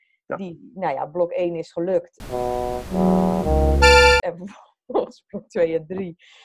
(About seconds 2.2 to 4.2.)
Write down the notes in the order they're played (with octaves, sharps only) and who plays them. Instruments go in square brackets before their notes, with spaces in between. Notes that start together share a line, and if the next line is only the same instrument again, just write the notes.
[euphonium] B2
[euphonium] E2 [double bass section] F#3
[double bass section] C#2 [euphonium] D#3
[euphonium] B4 [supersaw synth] A5 F6 D7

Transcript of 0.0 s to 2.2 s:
Ja. Die, nou ja, blok 1 is gelukt.